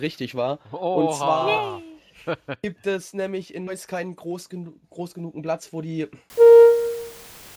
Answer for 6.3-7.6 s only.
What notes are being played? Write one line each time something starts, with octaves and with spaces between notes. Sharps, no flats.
A#4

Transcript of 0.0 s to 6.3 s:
richtig war. Oha. zwar- Gibt es nämlich in Neuss keinen groß, genu groß genugen Platz, wo die